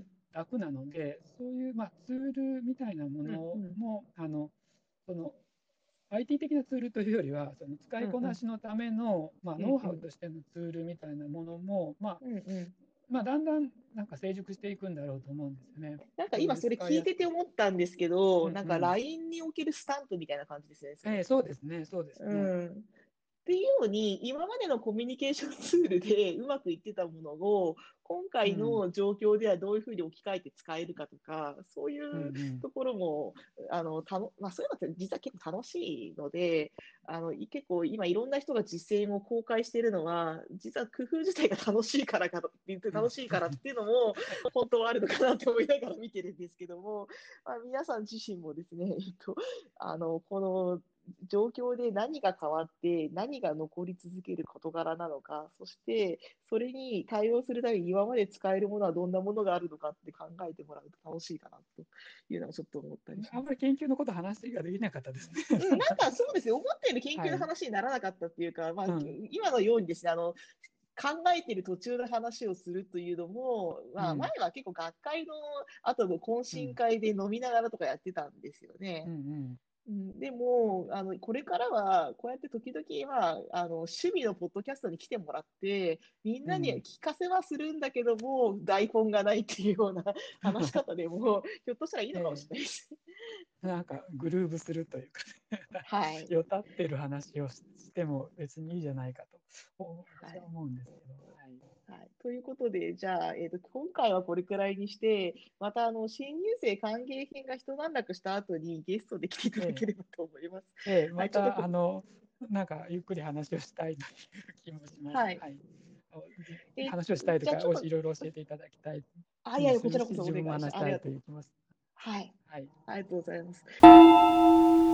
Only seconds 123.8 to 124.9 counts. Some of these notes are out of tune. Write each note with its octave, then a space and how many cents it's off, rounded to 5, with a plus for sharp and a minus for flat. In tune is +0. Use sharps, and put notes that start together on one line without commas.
E4 +0 F5 +10 A5 +5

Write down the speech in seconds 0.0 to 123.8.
楽なのでそういう、まあ、ツールみたいなものも、あのその IT 的なツールというよりはその使いこなしのための、まあ、ノウハウとしてのツールみたいなものも、まあ まあ、だんだんなんか成熟していくんだろうと思うんですよね。なんか今それ聞いてて思ったんですけど、うんうん、なんか LINE におけるスタンプみたいな感じですね。えー、そうですね、そうですね。うんっていうように、今までのコミュニケーションツールでうまくいってたものを、今回の状況ではどういうふうに置き換えて使えるかとか、うん、そういうところも、うんうん、あのたのまあ、そういうのって実は結構楽しいので、あの結構今いろんな人が実践を公開しているのは、実は工夫自体が楽しいからかってって楽しいからっていうのも、本当はあるのかなと思いながら見てるんですけども、まあ、皆さん自身もですね、えっと、あのこの状況で何が変わって何が残り続ける事柄なのかそしてそれに対応するために今まで使えるものはどんなものがあるのかって考えてもらうと楽しいかなというのはちょっと思ったりあんまり研究のこと話ができなかったですね。うん、なんかそうですね思ったより研究の話にならなかったっていうか、はい、まあ、うん、今のようにですねあの考えてる途中の話をするというのも、まあ、前は結構学会の後の懇親会で飲みながらとかやってたんですよね。うんうんうん、でもあの、これからはこうやって時々はあの趣味のポッドキャストに来てもらって、みんなに聞かせはするんだけども、うん、台本がないっていうような話し方でも、ひょっとしたらいいのかもしれないです。なんかグルーブするというか、はい、 よたってる話をしても別にいいじゃないかと思うんですけど。はい、はい、ということで、じゃあ、えーと、今回はこれくらいにして、またあの新入生歓迎品が一段落した後にゲストで来ていただければと思います。ええー、また、はい、あのなんかゆっくり話をしたいという気もします。はい、はい話をしたいとか、いろいろ教えていただきたい。あ、いや、こちらこそ自分も話したいという気もはい。はい。ありがとうございます。